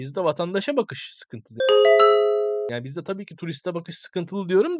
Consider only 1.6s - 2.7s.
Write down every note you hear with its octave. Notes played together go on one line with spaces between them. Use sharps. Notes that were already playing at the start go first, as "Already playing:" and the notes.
Already playing: C5
G#4
E5
G#4 E6